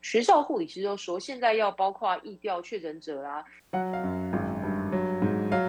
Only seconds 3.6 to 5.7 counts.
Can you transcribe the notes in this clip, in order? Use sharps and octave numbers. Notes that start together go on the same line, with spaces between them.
F#3 F#5
F5
F#2
G#1
G2
F#3
G#2
F#3 F5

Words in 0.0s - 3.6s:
学校护理师都说，现在要包括疫调确诊者啦。